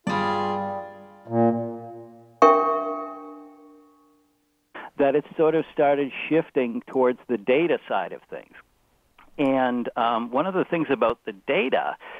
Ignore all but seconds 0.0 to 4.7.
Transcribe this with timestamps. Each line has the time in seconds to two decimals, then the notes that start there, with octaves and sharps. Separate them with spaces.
0.07 G2 G3 F4 G#4 D5
1.28 A#2
2.42 D4 A#4 E5 G5 C#6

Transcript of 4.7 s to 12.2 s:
that it's sort of started shifting towards the data side of things. And um, one of the things about the data